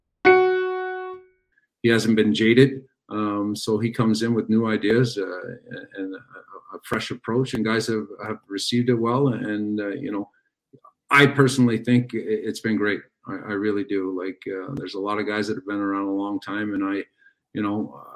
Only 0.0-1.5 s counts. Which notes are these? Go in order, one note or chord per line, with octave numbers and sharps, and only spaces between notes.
F#4 C#7